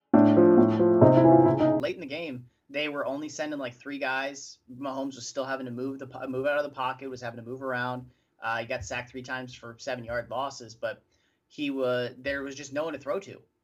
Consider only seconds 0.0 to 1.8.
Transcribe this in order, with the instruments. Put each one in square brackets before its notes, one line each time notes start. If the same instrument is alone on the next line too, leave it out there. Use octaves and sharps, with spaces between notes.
[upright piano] A2 D4
F3
A2
F3
C3 D#4
E4
E3
F4
C#3 E4
D#4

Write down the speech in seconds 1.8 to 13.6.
late in the game they were only sending like three guys. Mahomes was still having to move the move out of the pocket, was having to move around. Uh, he got sacked three times for seven yard losses, but he was there was just no one to throw to